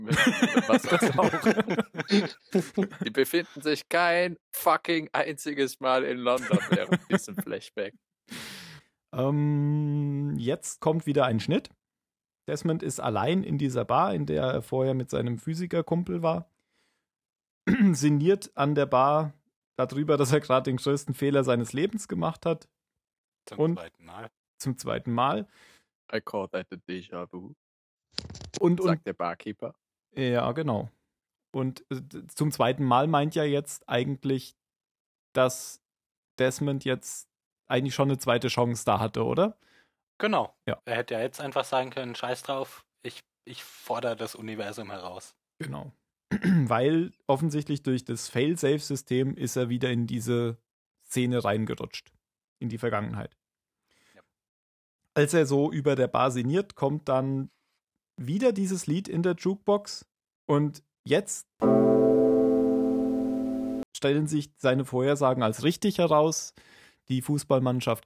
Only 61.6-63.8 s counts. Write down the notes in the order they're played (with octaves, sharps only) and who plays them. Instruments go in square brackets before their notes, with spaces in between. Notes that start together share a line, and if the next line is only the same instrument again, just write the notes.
[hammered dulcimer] A2 C3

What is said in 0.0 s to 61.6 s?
müssen. Was das auch. Die befinden sich kein fucking einziges Mal in London während diesem Flashback. Ähm, jetzt kommt wieder ein Schnitt. Desmond ist allein in dieser Bar, in der er vorher mit seinem Physikerkumpel war. Sinniert an der Bar darüber, dass er gerade den größten Fehler seines Lebens gemacht hat. Zum Und- zweiten Mal. Zum zweiten Mal. I call that a déjà vu, Und, und sagt der Barkeeper. Ja, genau. Und äh, zum zweiten Mal meint ja jetzt eigentlich, dass Desmond jetzt eigentlich schon eine zweite Chance da hatte, oder? Genau. Ja. Er hätte ja jetzt einfach sagen können, scheiß drauf, ich, ich fordere das Universum heraus. Genau. Weil offensichtlich durch das Fail-Safe-System ist er wieder in diese Szene reingerutscht. In die Vergangenheit. Ja. Als er so über der Bar sinniert, kommt dann wieder dieses Lied in der Jukebox und jetzt